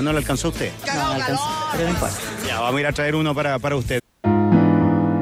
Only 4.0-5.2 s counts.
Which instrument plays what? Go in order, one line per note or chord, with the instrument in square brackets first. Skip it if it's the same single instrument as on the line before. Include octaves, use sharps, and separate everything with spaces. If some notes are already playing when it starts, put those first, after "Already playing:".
[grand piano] G#2 F4
E3 B3 D4
G#2